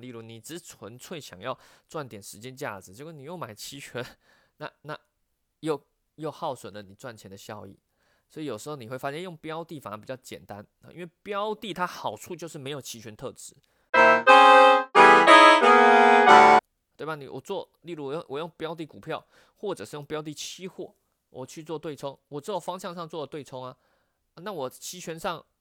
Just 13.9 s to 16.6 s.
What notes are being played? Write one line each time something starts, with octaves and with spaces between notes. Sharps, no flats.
A#2 D#3 E4 C5 E5
C4 C#4 G#4 C5
E3 G3 A3 B3 G4 G#4
D#4 E4 G#4 C#5 D#5 E5
A#3 B3 G#4
D2 A2 G3 F#5